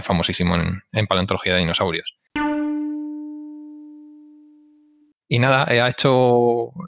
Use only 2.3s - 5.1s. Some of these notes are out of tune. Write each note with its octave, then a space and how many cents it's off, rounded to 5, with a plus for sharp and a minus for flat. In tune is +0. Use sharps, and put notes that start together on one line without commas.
D4 +35